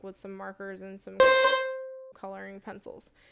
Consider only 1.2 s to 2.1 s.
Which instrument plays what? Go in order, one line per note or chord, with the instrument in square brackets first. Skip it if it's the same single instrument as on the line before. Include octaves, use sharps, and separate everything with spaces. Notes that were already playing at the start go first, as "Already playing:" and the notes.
Already playing: [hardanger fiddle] C5